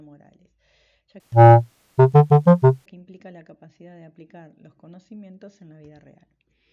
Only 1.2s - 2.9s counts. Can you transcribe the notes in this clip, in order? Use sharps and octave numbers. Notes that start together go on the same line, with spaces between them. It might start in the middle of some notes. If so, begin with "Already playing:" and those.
A#2
C3
D3
D3
F3
C3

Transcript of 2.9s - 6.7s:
que implica la capacidad de aplicar los conocimientos en la vida real.